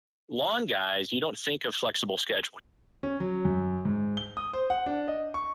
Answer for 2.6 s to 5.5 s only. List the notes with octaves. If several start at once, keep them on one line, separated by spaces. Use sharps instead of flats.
C#4
F#3
F#2
G#2
G7
D#6
C5
F#5
D4
D#5
C#6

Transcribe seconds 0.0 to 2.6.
lawn guys, you don't think of flexible schedule.